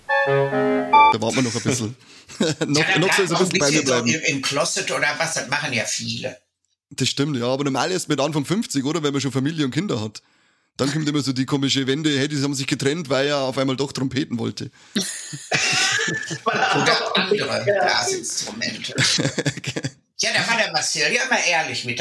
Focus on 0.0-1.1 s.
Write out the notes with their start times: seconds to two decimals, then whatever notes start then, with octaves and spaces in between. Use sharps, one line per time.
0.09 C#5 G#5 A5
0.27 C#3
0.52 G#3 C4
0.79 F5
0.93 D#2 A5 D6